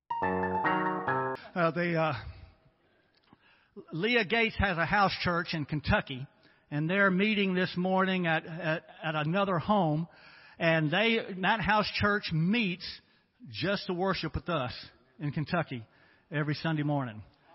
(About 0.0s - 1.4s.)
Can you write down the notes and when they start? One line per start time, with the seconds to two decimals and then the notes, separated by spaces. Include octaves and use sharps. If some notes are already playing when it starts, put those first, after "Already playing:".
0.10 A#5
0.22 F#2 A5
0.43 A5
0.55 A5
0.64 D#3 F#3 A#5
0.86 A#5
1.07 C3 G#5